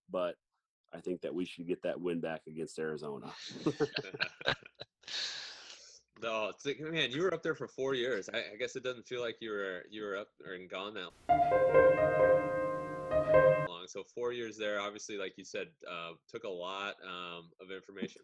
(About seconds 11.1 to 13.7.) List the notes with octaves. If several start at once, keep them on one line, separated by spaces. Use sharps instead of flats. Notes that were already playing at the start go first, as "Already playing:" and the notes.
F5
C5
A#4
C5
D#5
C5
D#5
D#5
C5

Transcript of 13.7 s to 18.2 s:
long. So four years there, obviously, like you said, uh, took a lot um, of information,